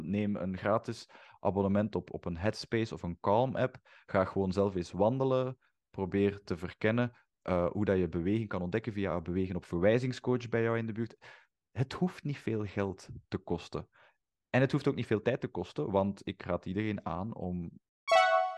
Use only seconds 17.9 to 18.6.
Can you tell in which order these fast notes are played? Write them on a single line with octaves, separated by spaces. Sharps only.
C#6 E5 F#5